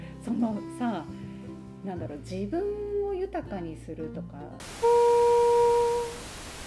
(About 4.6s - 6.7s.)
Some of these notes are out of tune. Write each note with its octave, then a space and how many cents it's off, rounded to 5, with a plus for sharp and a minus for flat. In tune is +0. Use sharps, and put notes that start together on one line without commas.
A#4 +30